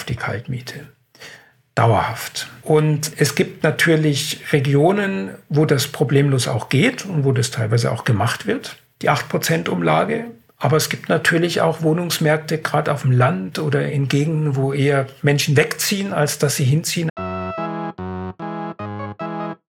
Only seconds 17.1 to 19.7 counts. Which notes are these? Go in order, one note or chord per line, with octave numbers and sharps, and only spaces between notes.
F#2 E5
E3 G#3
F#2
E3 G#3
G#2 D#5
C#5
E3 G#3 E5
D#5